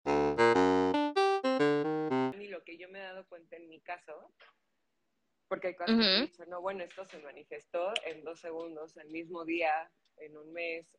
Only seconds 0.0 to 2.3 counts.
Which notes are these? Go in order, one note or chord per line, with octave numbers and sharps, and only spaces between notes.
D2
A#2
F#2
D4
G4
C4
D3
D#3
C3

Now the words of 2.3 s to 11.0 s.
mí lo que yo me he dado cuenta en mi caso porque hay cosas que he dicho, no, bueno, esto se manifestó en dos segundos, el mismo día, en un mes,